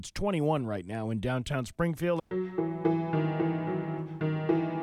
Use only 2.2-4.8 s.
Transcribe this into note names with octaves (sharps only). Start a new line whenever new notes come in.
F#3
E3
E3
D#3
E3
F#3
D#3
E3